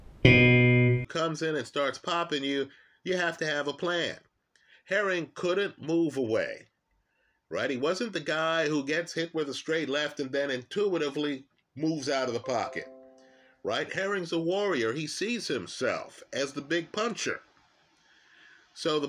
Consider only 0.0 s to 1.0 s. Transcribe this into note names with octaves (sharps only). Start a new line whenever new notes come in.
B2